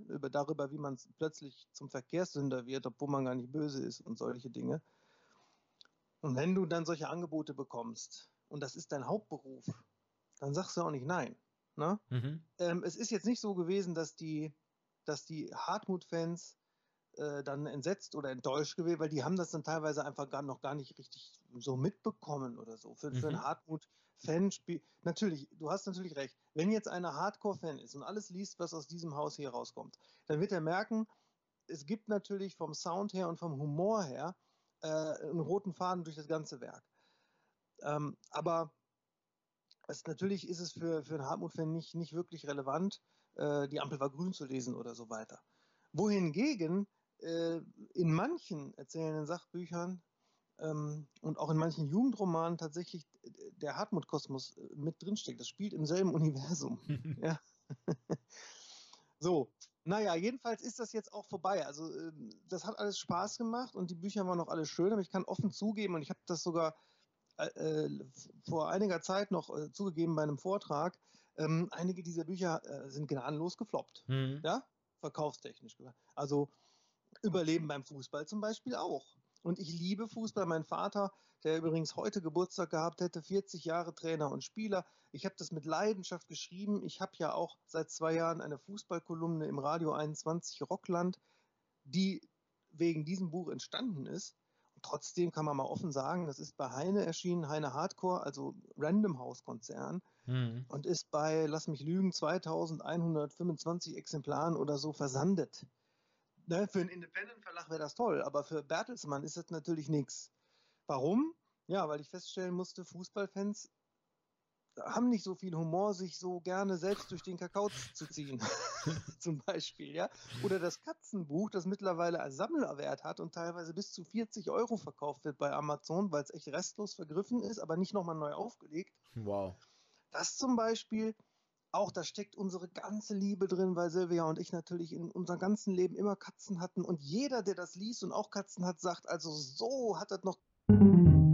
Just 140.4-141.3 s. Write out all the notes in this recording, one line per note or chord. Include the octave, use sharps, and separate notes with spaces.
G#2 G#3
G3
F3
F2 C3 D#3